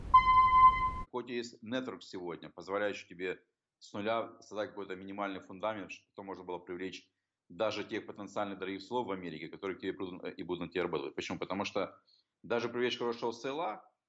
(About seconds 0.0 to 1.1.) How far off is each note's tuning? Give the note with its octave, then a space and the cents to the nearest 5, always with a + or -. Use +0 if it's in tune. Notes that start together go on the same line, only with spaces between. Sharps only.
C6 -30